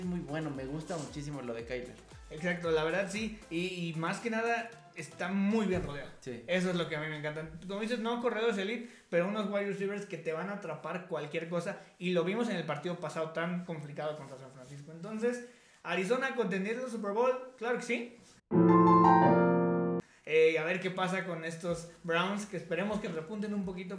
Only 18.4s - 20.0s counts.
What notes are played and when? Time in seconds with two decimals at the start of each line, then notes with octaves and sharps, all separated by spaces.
18.51 A2 F3 A3
18.69 A5 C6
18.87 A5 C6
19.04 G5 A#5
19.22 C3 F3 A#3 D5 F5